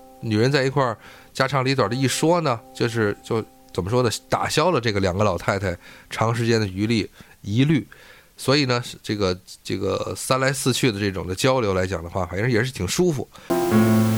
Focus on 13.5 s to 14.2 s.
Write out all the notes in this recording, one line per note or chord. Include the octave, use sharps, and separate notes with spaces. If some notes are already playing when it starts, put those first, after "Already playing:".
Already playing: F3 C4 E4
A2